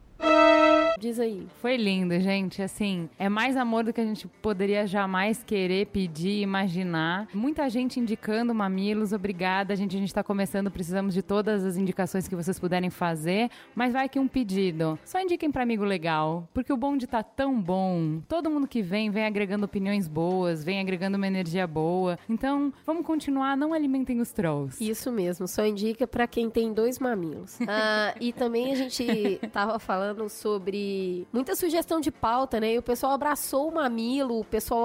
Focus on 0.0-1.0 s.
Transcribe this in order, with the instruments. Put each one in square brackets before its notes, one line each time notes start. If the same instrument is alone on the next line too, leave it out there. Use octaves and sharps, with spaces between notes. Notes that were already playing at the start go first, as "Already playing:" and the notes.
[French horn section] D#4 [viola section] E5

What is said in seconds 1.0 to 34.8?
Diz aí. Foi lindo, gente. Assim, é mais amor do que a gente poderia jamais querer, pedir, imaginar. Muita gente indicando mamilos, obrigada. A gente, a gente tá começando, precisamos de todas as indicações que vocês puderem fazer. Mas vai aqui um pedido. Só indiquem para amigo legal, porque o bonde tá tão bom. Todo mundo que vem, vem agregando opiniões boas, vem agregando uma energia boa. Então, vamos continuar, não alimentem os trolls. Isso mesmo, só indica para quem tem dois mamilos. Ah, e também a gente tava falando sobre muita sugestão de pauta, né? E o pessoal abraçou o mamilo, o pessoal